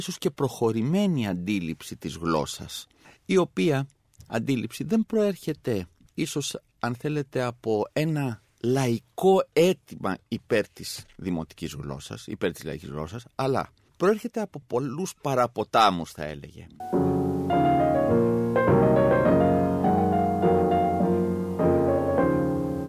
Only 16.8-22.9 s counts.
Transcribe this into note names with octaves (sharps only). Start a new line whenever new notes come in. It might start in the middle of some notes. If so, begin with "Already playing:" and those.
Already playing: F#5
F2 C#3 F#3
D#2 C#3 F3 F5
F5
D#5
C#5
A#2 F3 A#3
C5
C2 C3 D#3 F#3 A#3 C#5
D#5
C#5
C5
F#2 C#3 F3 A#3 D#5
F5
F#2 D#3 G#3 F#5
F#5
F5
F2 D#3 F#3 A#3 F5
F5
F#2 F3 A#3
F2 C#3 F3 A#3 D#5
C#5
C#5
C#5
D#2 C#3 F3 C5